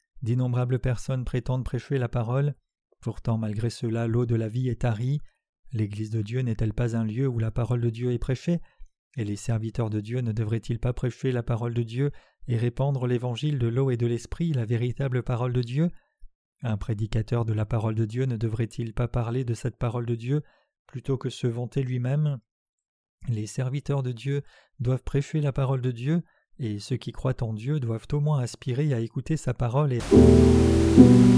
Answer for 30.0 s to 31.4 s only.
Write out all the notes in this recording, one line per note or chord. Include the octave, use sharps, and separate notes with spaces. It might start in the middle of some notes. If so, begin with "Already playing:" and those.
E2 B2 A3 E4 G4
B2 G3 B3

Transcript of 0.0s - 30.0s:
d'innombrables personnes prétendent prêcher la parole, pourtant malgré cela l'eau de la vie est tarie. L'Église de Dieu n'est-elle pas un lieu où la parole de Dieu est prêchée? Et les serviteurs de Dieu ne devraient-ils pas prêcher la parole de Dieu et répandre l'évangile de l'eau et de l'esprit, la véritable parole de Dieu? Un prédicateur de la parole de Dieu ne devrait-il pas parler de cette parole de Dieu plutôt que se vanter lui-même? Les serviteurs de Dieu doivent prêcher la parole de Dieu, et ceux qui croient en Dieu doivent au moins aspirer à écouter sa parole et